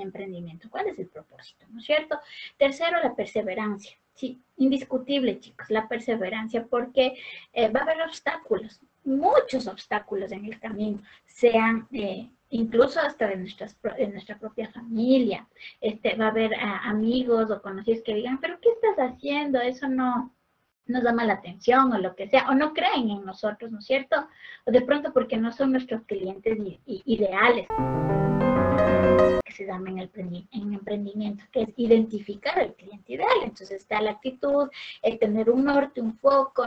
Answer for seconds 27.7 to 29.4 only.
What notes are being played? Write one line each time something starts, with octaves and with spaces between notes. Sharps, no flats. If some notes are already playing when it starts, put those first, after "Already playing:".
Already playing: A4
C3
D#3
G3
B3
B3 C5
F#2
F#2
D#5
F#3 C5
B3 C5
D#5